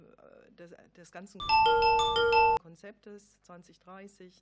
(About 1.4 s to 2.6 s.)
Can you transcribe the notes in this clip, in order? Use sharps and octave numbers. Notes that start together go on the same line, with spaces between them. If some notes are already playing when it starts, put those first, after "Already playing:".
Already playing: D6
A5
A#4
A5
D6
A#4
A5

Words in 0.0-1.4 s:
äh, des, des, ganzen